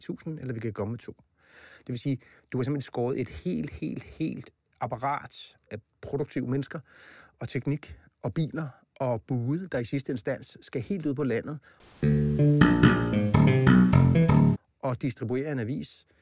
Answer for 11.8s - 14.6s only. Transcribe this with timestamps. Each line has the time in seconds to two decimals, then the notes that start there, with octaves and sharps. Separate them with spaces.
12.03 D2
12.39 D3
12.61 A#1
12.83 A#1
13.13 G#2
13.34 D1
13.47 C3
13.66 B1
13.92 F1
14.15 E3
14.28 D1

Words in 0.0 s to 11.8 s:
3.000, eller vi kan komme med to. Det vil sige, du har simpelthen skåret et helt, helt, helt apparat af produktive mennesker, og teknik, og biler, og bude, der i sidste instans skal helt ud på landet